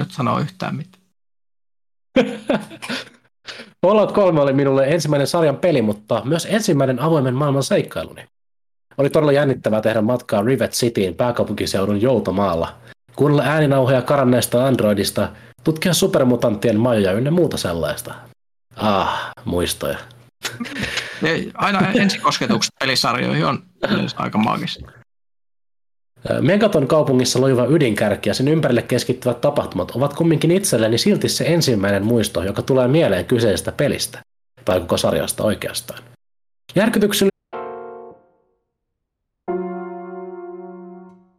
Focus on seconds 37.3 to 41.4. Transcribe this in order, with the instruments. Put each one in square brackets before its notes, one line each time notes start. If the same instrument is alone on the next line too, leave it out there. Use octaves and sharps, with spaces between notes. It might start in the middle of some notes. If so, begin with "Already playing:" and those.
[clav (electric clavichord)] A#3 F#4 A4 C5 E5 F5
[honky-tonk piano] F#3 F4